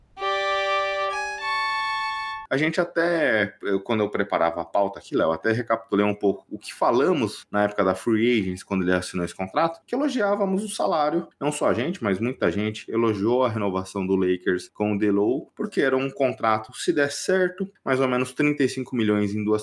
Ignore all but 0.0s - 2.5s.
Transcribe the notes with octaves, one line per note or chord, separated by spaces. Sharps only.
G4 D5
G#5
A5 C#6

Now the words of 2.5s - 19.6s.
A gente até, quando eu preparava a pauta aqui, Léo, até recapitulei um pouco o que falamos na época da Free Agents, quando ele assinou esse contrato, que elogiávamos o salário, não só a gente, mas muita gente elogiou a renovação do Lakers com o Delow, porque era um contrato, se der certo, mais ou menos 35 milhões em duas